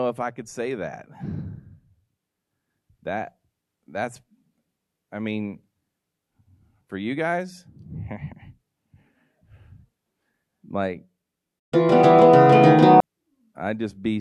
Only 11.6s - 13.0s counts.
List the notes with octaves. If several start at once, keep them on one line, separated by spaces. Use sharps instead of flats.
E3 F4
G3 B3
E3 E4
G#3 B3
C#3
E3 A3
D#3 D#4
F#3 B3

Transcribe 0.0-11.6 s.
know if I could say that. That that's I mean for you guys like